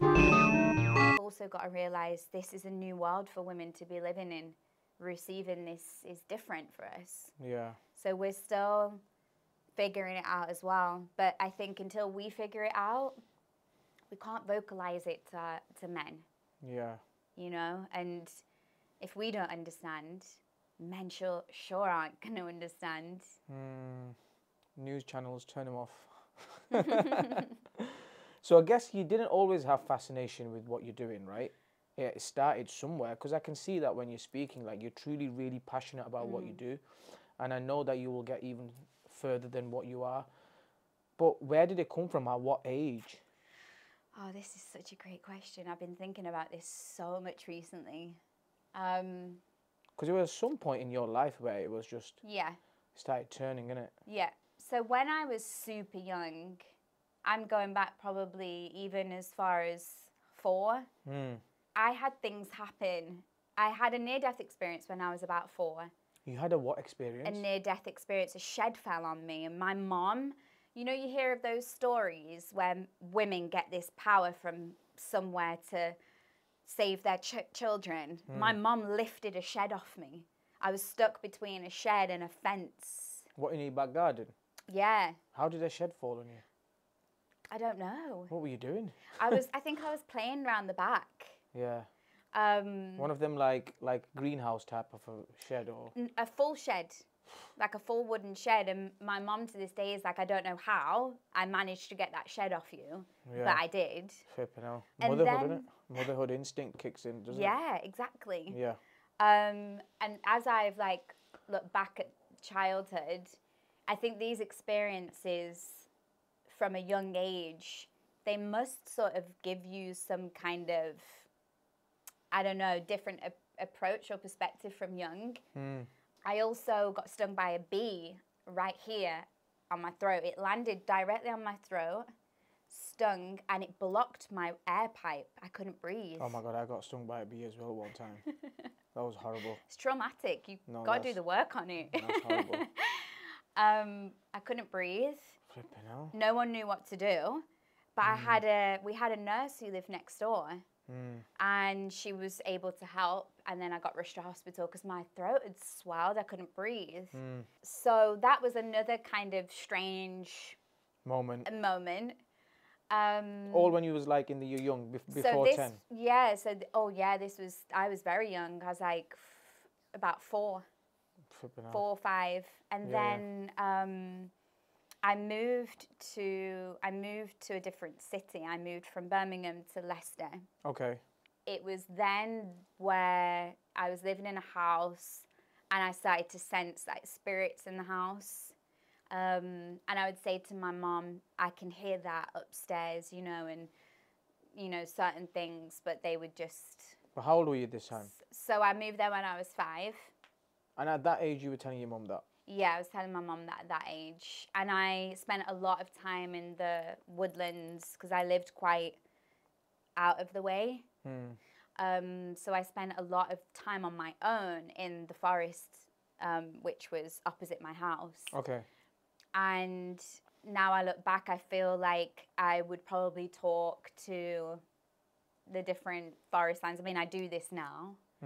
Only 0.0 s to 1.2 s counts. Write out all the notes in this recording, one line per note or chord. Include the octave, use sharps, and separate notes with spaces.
D3 F4 G4 G#4
G#1 D#3 F#3 D4 D#7 E7
A3 D#6
D#4
A#2
C#4 G#4 C#6 D6 B6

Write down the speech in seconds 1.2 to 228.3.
also got to realize this is a new world for women to be living in. Receiving this is different for us. Yeah. So we're still figuring it out as well. But I think until we figure it out, we can't vocalize it to, to men, Yeah. you know? And if we don't understand, men sure, sure aren't going to understand. Mm, news channels, turn them off. so I guess you didn't always have fascination with what you're doing, right? Yeah, it started somewhere because I can see that when you're speaking, like you're truly, really passionate about what you do, and I know that you will get even further than what you are. But where did it come from? At what age? Oh, this is such a great question. I've been thinking about this so much recently. Um, Because there was some point in your life where it was just yeah, started turning, innit? yeah. So when I was super young, I'm going back probably even as far as four. Mm. I had things happen. I had a near death experience when I was about four. You had a what experience? A near death experience. A shed fell on me, and my mom, you know, you hear of those stories where women get this power from somewhere to save their ch- children. My mom lifted a shed off me. I was stuck between a shed and a fence. what in your back garden? Yeah, How did a shed fall on you? I don't know. What were you doing? I was, I think I was playing around the back. Yeah. Um, One of them like like greenhouse type of a shed or A full shed, like a full wooden shed. And my mom to this day is like, I don't know how I managed to get that shed off you, Yeah. but I did. flipping hell. Motherhood, then-? Motherhood instinct kicks in, doesn't Yeah, exactly. it? Yeah. Um, and as I've like looked back at childhood, I think these experiences from a young age, they must sort of give you some kind of, I don't know, different a- approach or perspective from young. I also got stung by a bee right here on my throat. It landed directly on my throat, stung, and it blocked my air pipe. I couldn't breathe. Oh my god, I got stung by a bee as well one time. that was horrible. It's traumatic. You've No, got to do the work on it. That's horrible. um, I couldn't breathe. Flipping hell. No one knew what to do. But I had a we had a nurse who lived next door, and she was able to help. And then I got rushed to hospital because my throat had swelled. I couldn't breathe. So that was another kind of strange Moment. moment. Um, All when you was like in the you young bef- so before this, ten. yeah. So oh yeah, this was I was very young. I was like f- about four. Flipping four or five, and Yeah, yeah. then um, I moved to I moved to a different city. I moved from Birmingham to Leicester. Okay. It was then where I was living in a house, and I started to sense like spirits in the house. Um, and I would say to my mom, I can hear that upstairs, you know, and you know certain things, but they would just. But how old were you this time? So I moved there when I was five. And at that age, you were telling your mum that. Yeah, I was telling my mum that at that age. And I spent a lot of time in the woodlands because I lived quite out of the way. Um, so I spent a lot of time on my own in the forest, um, which was opposite my house. Okay. And now I look back, I feel like I would probably talk to the different forest lands. I mean, I do this now.